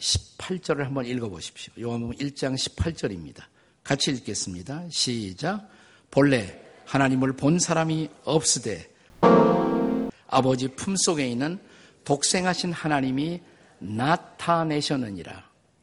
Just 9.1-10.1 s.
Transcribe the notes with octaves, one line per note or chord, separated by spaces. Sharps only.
E3 F#3 A3 A#3 C4